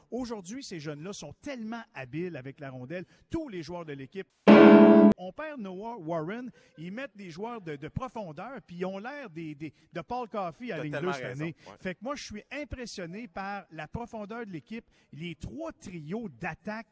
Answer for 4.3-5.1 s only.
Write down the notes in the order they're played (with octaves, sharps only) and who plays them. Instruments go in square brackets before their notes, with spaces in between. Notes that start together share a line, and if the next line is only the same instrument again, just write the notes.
[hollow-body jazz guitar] G#3 A3 D4 E4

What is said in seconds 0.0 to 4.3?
Aujourd'hui, ces jeunes-là sont tellement habiles avec la rondelle. Tous les joueurs de l'équipe.